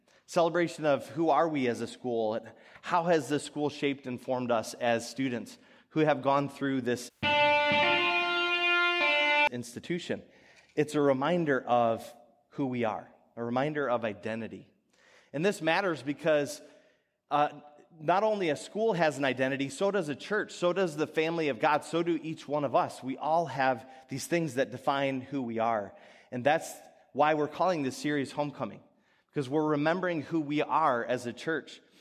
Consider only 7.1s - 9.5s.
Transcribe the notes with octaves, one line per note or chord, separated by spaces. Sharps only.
D4
D4
F4
D4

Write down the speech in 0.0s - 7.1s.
Celebration of who are we as a school? How has the school shaped and formed us as students who have gone through this